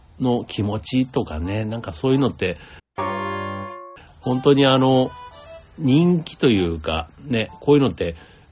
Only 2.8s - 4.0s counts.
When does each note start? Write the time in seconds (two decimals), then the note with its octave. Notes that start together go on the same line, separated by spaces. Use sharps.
2.98 G2 F4 C#5 A#5 C#6 D6